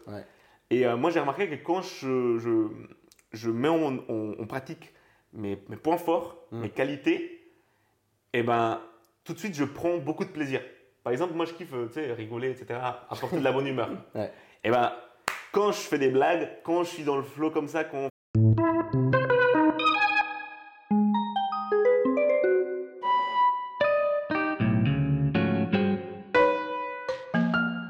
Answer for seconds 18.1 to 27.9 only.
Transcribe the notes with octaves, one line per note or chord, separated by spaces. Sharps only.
A2
E4
C3
C5
B4
D#4
D#6
G#5
G#3
A#5
G5
D#6
G#4
B4
C4
D5
C5
F#4
B5
D5 D#5
D#4 G4
B1 A2
D2 C#3
G#2 F3 A3 C#4 F#4
G2 G3 F#4 G#4 C5 G5
D#4 B4 C#5
C5
F3 A#3
F6